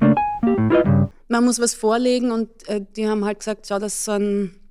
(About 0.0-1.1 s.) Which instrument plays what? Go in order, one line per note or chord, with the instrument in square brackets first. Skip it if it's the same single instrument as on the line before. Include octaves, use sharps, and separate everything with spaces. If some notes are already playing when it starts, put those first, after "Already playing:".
[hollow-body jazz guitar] C#3 A3 A#3 D4
G#5
A#3 G4
A2
E4 F4 B4 D#5
E2 G2 C#3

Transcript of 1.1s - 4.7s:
Man muss was vorlegen und äh, die haben halt gesagt, schau, das so ein,